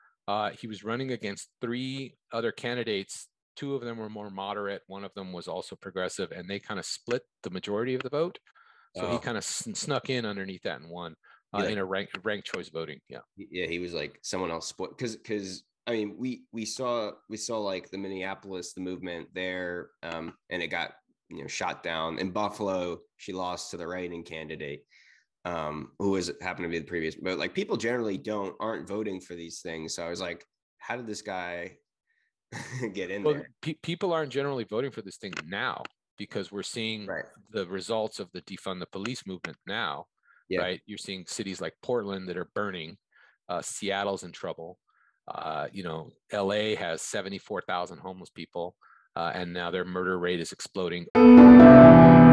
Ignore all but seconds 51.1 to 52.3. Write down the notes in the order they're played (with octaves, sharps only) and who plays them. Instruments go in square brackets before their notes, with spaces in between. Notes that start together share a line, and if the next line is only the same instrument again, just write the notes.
[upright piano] B3 A4
C2 D4
C3 E4
E3
B3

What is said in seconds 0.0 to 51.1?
Uh, he was running against three other candidates. Two of them were more moderate. One of them was also progressive, and they kind of split the majority of the vote. So he Oh. kind of snuck in underneath that and won uh, Yeah. in a rank ranked choice voting. Yeah, yeah, he was like someone else because because I mean we we saw we saw like the Minneapolis the movement there, um, and it got you know shot down in Buffalo. She lost to the write-in candidate. um, who was happened to be the previous, but like people generally don't aren't voting for these things. So I was like, how did this guy get in well, there? Pe- people aren't generally voting for this thing now because we're seeing right. the results of the defund the police movement now. Yeah. Right, you're seeing cities like Portland that are burning. Uh, Seattle's in trouble. Uh, you know, LA has 74,000 homeless people, uh, and now their murder rate is exploding.